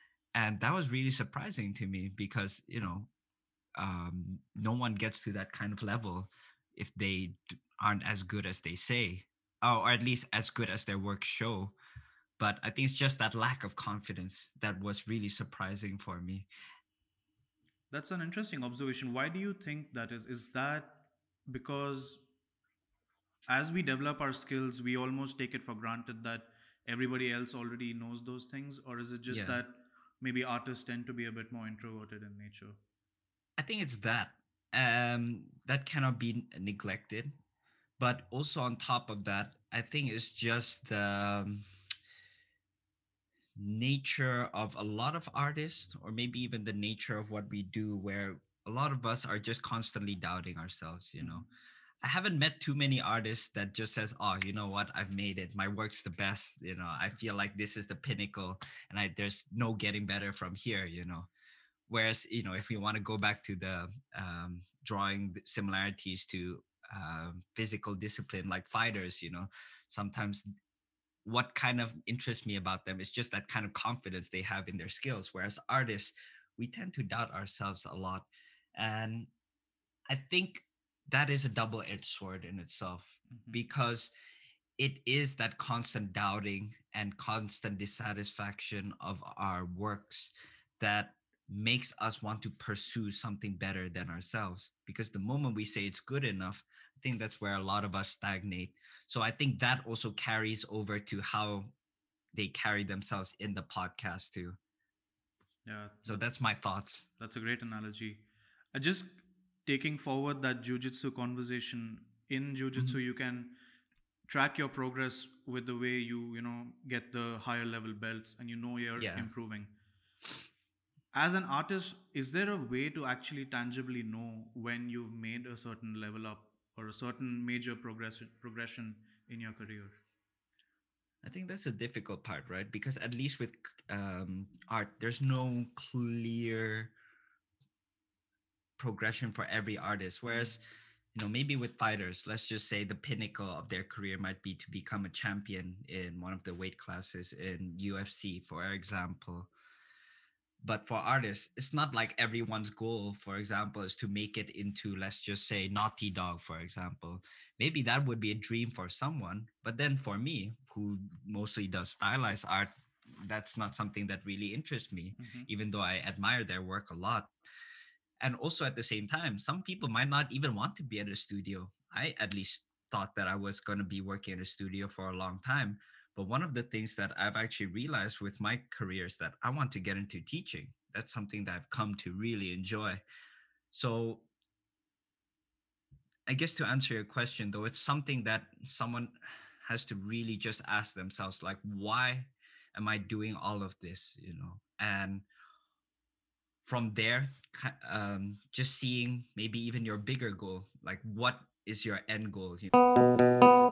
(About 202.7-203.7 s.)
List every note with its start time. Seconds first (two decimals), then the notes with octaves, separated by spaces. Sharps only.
202.74 B3
202.96 B2
203.19 B2
203.42 B3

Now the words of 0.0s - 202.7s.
and that was really surprising to me because you know um, no one gets to that kind of level if they d- aren't as good as they say or, or at least as good as their work show but i think it's just that lack of confidence that was really surprising for me That's an interesting observation. Why do you think that is? Is that because as we develop our skills, we almost take it for granted that everybody else already knows those things? Or is it just Yeah. that maybe artists tend to be a bit more introverted in nature? I think it's that. Um, that cannot be neglected. But also on top of that, I think it's just the um, nature of a lot of artists, or maybe even the nature of what we do, where a lot of us are just constantly doubting ourselves, you know. I haven't met too many artists that just says, "Oh, you know what? I've made it. My work's the best. You know, I feel like this is the pinnacle, and I there's no getting better from here." You know, whereas you know if you want to go back to the um, drawing similarities to um, physical discipline like fighters you know sometimes what kind of interests me about them is just that kind of confidence they have in their skills whereas artists we tend to doubt ourselves a lot and i think that is a double-edged sword in itself Mhm. because it is that constant doubting and constant dissatisfaction of our works that makes us want to pursue something better than ourselves because the moment we say it's good enough i think that's where a lot of us stagnate so i think that also carries over to how they carry themselves in the podcast too Yeah. so that's my thoughts That's a great analogy. i just taking forward that jujitsu conversation in jujitsu, you can track your progress with the way you you know get the higher level belts, and you know you're Yeah. improving. as an artist is there a way to actually tangibly know when you've made a certain level up or a certain major progression progression in your career I think that's a difficult part, right? Because at least with um, art, there's no clear progression for every artist. Whereas, you know, maybe with fighters, let's just say the pinnacle of their career might be to become a champion in one of the weight classes in UFC, for example but for artists it's not like everyone's goal for example is to make it into let's just say naughty dog for example maybe that would be a dream for someone but then for me who mostly does stylized art that's not something that really interests me mm-hmm. even though i admire their work a lot and also at the same time some people might not even want to be at a studio i at least thought that i was going to be working in a studio for a long time but one of the things that I've actually realized with my career is that I want to get into teaching. That's something that I've come to really enjoy. So I guess to answer your question though, it's something that someone has to really just ask themselves like why am I doing all of this, you know? And from there um, just seeing maybe even your bigger goal like what is your end goal you